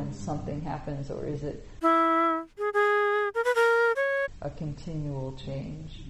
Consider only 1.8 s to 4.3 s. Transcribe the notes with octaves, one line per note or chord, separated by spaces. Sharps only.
E4
G#4
G#4
A#4
B4
A#4
C#5